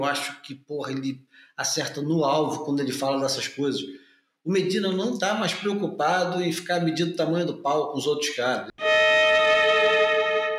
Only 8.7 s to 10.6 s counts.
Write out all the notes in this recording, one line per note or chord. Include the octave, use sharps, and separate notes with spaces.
A4 D#5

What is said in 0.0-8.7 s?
acho que, porra, ele acerta no alvo quando ele fala dessas coisas. O Medina não está mais preocupado em ficar medindo o tamanho do pau com os outros caras.